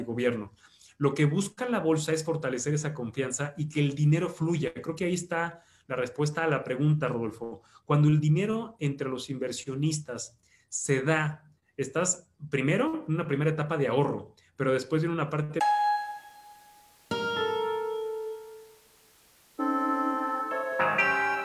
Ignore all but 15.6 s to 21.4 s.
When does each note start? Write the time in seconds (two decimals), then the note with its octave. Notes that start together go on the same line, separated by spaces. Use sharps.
15.61 G#5
17.11 A#4 F6
17.36 A4
19.59 C4 C#4 D#4 A4
20.17 G5 A5
20.51 A4 C5 C#5 E5
20.79 G#2 D#3 F#3
20.98 C#4 G4 G5 C6 E6